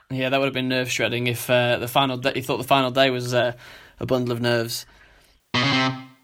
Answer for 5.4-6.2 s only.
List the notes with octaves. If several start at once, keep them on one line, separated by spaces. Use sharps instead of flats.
B2
C#3
C3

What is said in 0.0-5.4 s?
Yeah, that would have been nerve shredding if uh, the final day, you thought the final day was uh, a bundle of nerves.